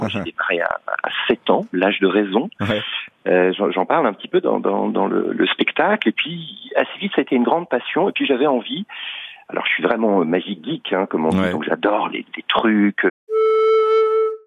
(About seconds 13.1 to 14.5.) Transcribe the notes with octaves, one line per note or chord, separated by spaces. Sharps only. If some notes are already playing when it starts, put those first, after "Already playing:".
A4